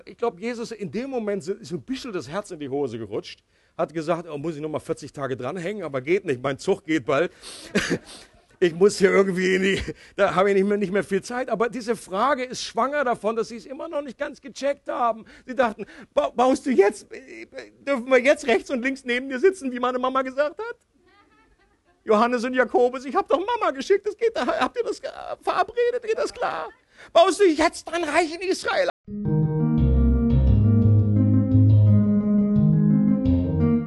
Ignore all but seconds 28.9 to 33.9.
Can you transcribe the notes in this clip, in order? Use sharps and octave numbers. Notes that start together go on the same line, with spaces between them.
G#3
D#3
D#3
A#3
C2
A#3
A#3
C2
G#2
A#3
G#2
G#2
C4
C4
G#2
G#2
G#3
G#3
G#3
G#3
D#3
G#3
C4
C4
F2
D#3
A#3